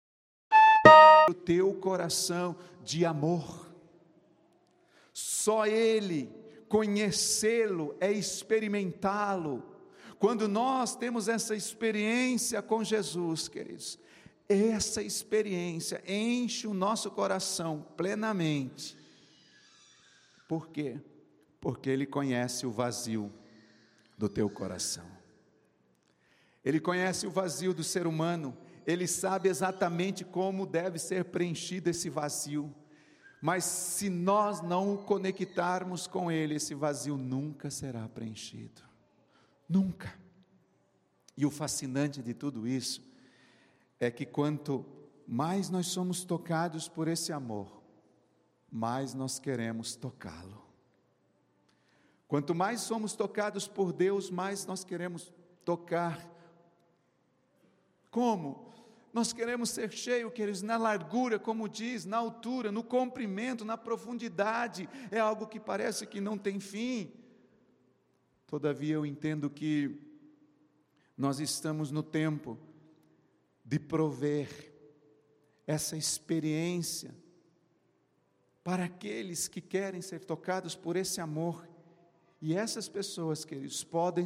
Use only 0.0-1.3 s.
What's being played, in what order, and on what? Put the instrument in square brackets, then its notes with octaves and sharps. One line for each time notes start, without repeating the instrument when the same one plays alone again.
[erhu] A5
[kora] D#5 [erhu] A#5